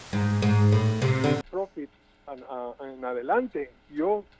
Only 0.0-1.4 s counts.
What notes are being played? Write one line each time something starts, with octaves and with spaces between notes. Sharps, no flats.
G#2
G#2
A2
C3
D3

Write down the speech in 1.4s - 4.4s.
profit en adelante, yo